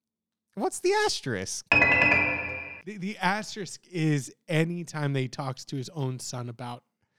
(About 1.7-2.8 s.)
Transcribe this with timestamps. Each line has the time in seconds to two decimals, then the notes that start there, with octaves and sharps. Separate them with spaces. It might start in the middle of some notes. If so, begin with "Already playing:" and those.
1.72 D#7
1.82 B6
1.92 E7
2.02 D#7
2.12 D7